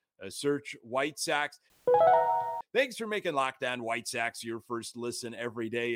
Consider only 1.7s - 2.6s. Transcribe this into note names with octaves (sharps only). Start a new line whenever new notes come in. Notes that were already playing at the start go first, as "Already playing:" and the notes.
B4
G#5
E5
F#5
A#5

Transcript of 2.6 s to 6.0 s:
Thanks for making Locked On White Sox your first listen every day.